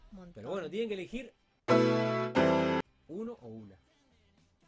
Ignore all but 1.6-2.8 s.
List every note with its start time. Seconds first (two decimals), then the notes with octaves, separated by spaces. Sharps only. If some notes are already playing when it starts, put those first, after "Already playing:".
1.68 B2 A3 E4 B4 E5
2.35 F2 E3 G3 C4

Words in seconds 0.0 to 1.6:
Pero bueno, tienen que elegir